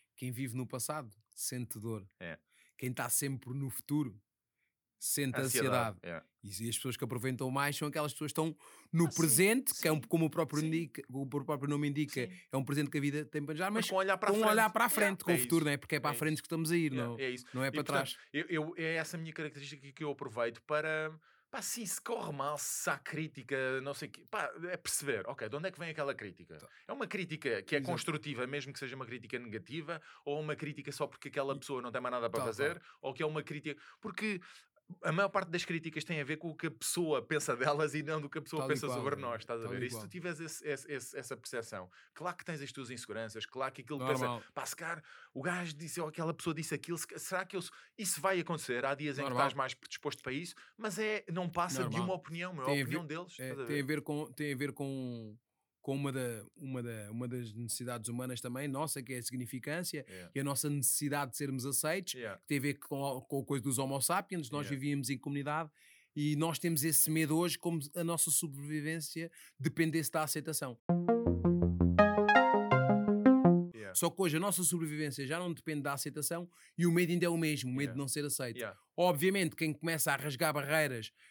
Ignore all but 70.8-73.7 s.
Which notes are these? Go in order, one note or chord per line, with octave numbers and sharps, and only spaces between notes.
F3
A#3
F2
F3
F2
F2
G#3 D#5 G#5
G#3
G#5
C4 F5 A#5
G#3
C3 C5 F5
G#3
G#3
C4
F3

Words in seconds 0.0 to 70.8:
quem vive no passado sente dor. É. Quem está sempre no futuro sente ansiedade. É. E as pessoas que aproveitam mais são aquelas pessoas que estão no Ah, sim, presente, que é um, sim, como, o próprio sim. indica, o próprio nome indica, Sim. é um presente que a vida tem para já, Mas mas com um olhar para a frente. olhar para a É, frente, com é o futuro, não é? Porque é para É a frente isso. que estamos a ir, É, não, é isso. não é E, para portanto, trás. Eu, eu- é essa a minha característica que eu aproveito para. Pá, sim, se corre mal, se há crítica, não sei o quê. Pá, é perceber, ok, de onde é que vem aquela crítica? Tá. É uma crítica que é Exato. construtiva, mesmo que seja uma crítica negativa, ou uma crítica só porque aquela pessoa não tem mais nada para Tal, fazer, ou que é uma crítica. Porque. A maior parte das críticas tem a ver com o que a pessoa pensa delas e não do que a pessoa Tal pensa qual, sobre é. nós, estás a Tal e ver? E se tu tiveres esse- esse- essa percepção, claro que tens as tuas inseguranças, claro que aquilo Normal. pensa, pá, se calhar o gajo disse ou aquela pessoa disse aquilo, será que eu. Isso vai acontecer? Há dias em que Normal. estás mais predisposto para isso, mas é, não passa de Normal. uma opinião, meu, é a a ver- opinião deles. É, a tem a ver com, tem a ver com, com uma, da, uma, da, uma das necessidades humanas também, nossa, que é a significância Yeah. e a nossa necessidade de sermos aceitos, Yeah. que tem a ver com, com a coisa dos homo sapiens, nós Yeah. vivíamos em comunidade e nós temos esse medo hoje como a nossa sobrevivência dependesse da aceitação.